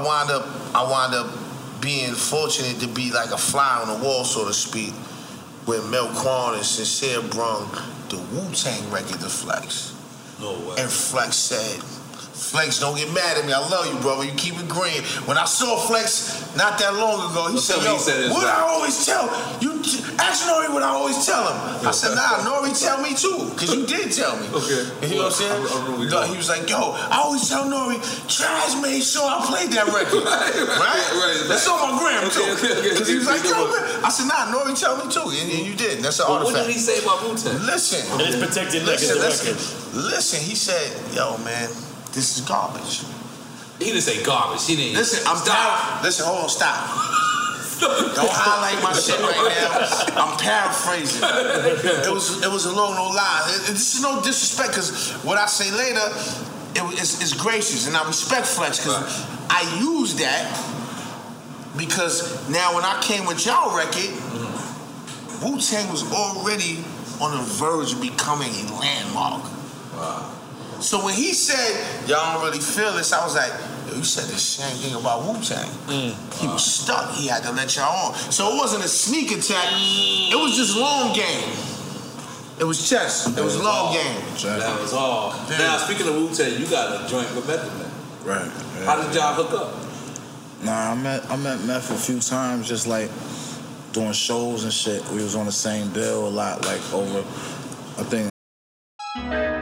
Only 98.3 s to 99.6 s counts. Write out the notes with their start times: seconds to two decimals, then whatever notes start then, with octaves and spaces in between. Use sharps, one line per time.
98.99 G#5 E6
99.15 C#2 B3
99.31 B3 D#4 A4 D#5 G6 G#6
99.43 D#2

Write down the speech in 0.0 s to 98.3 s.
wind up, I wind up being fortunate to be like a fly on the wall, so to speak, with Melquan and Sincere brung the Wu Tang record to Flex. No way. And Flex said, Flex, don't get mad at me. I love you, brother. You keep it green. When I saw Flex not that long ago, he said, Yo, he said what as I always tell you, ask Nori what I always tell him. I said, Nah, Nori tell me too, because you did tell me. Okay. You know what I'm saying? No, he was like, Yo, I always tell Nori, Trag made sure I played that record. right? right. That's on my gram too. Okay, okay, okay. Because he was like, Yo, man. I said, Nah, Nori tell me too, and, and you did. That's an Well, what did he say about Wu-Tang? Listen. And it's protected like listen, listen, listen. He said, "Yo, man, this is garbage." He didn't say garbage. He didn't. Listen, I'm Stop. par- Listen, hold on, stop. Don't highlight my shit right now. I'm paraphrasing. It was it was along no lines. It- This is no disrespect because what I say later, it, it's, it's gracious and I respect Flex because I use that because now when I came with y'all record, mm-hmm. Wu Tang was already on the verge of becoming a landmark. So when he said, y'all don't really feel this, I was like, yo, you said the same thing about Wu Tang. Mm. He was stuck. He had to let y'all on. So it wasn't a sneak attack. It was just long game. It was chess. It was long game. That was all. Now speaking of Wu-Tang, you got a joint with Method Man. Right. How did y'all hook up? Nah, I met I met Meth a few times, just like doing shows and shit. We was on the same bill a lot, like over. I think